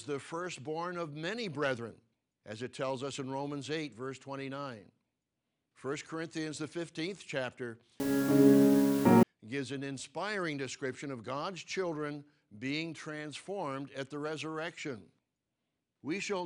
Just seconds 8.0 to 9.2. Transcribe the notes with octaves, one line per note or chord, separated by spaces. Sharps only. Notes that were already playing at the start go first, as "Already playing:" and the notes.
Already playing: C#3 G#3 C#4
C#3 G#3
A#2 F#3 A#3